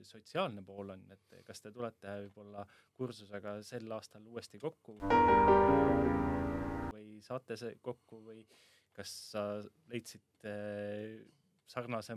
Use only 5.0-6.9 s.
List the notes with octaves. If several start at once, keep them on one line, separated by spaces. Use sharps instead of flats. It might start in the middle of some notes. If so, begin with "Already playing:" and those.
Already playing: G2
E2 A#4
G3 A#4
G3 G4
C#3
E2
G3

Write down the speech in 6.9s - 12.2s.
või saate see kokku või kas sa leidsid sarnase